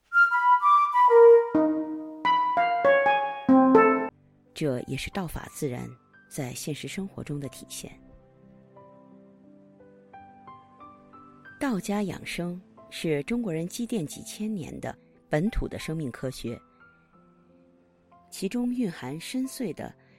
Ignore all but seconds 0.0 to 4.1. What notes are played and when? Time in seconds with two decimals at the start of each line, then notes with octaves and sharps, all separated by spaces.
0.13 F6
0.31 B5
0.62 D6
0.92 B5
1.09 A#4
1.55 D#4
2.25 B5
2.57 F5
2.85 C#5
3.06 G#5
3.49 C4
3.75 A4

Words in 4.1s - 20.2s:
这也是道法自然在现实生活中的体现。道家养生是中国人积淀几千年的本土的生命科学。其中蕴含深邃的